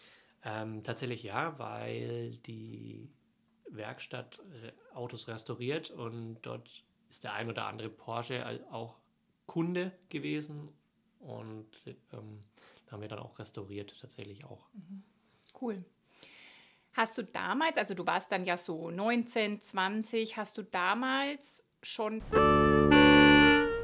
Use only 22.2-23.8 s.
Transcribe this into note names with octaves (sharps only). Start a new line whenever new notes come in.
D2 A4 D5
D4 B4 C#5
A#4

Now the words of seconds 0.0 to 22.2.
Ähm, tatsächlich ja, weil die Werkstatt Autos restauriert und dort ist der ein oder andere Porsche auch Kunde gewesen und ähm, da haben wir dann auch restauriert tatsächlich auch. Mhm. Cool. Hast du damals, also du warst dann ja so 19, 20, hast du damals schon